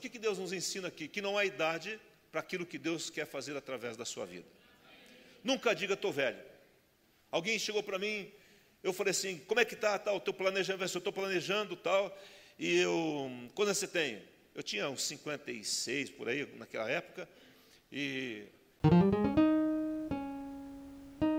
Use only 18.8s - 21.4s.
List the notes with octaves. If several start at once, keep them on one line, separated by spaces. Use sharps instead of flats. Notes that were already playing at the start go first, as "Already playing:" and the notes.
D#3
F3
G3
G#3
C#4
D#4
C#4
D#4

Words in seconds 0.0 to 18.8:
O que, que Deus nos ensina aqui? Que não há idade para aquilo que Deus quer fazer através da sua vida. Nunca diga estou velho. Alguém chegou para mim, eu falei assim, como é que está tá, o teu planejamento? Eu estou planejando tal, e eu, quando você tem? Eu tinha uns 56 por aí naquela época, e